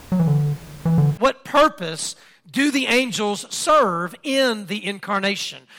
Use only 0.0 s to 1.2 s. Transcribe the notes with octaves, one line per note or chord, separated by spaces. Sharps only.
F#3
E3
D3
E3
D3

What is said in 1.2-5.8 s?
What purpose do the angels serve in the incarnation?